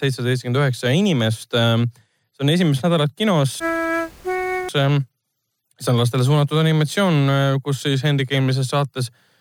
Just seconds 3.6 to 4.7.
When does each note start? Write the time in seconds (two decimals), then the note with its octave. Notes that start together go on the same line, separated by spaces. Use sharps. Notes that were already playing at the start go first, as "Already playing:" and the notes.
Already playing: E4
4.25 F#4